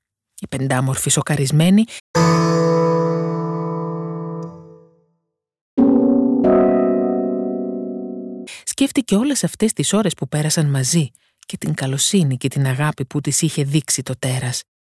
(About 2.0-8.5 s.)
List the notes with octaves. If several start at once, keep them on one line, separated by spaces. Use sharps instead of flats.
D3 E3 B3
G#3 A#3 B3 C#4 G4 A4
G3 F#4 C5 D#5 E5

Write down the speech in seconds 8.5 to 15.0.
σκέφτηκε όλες αυτές τις ώρες που πέρασαν μαζί και την καλοσύνη και την αγάπη που της είχε δείξει το τέρας.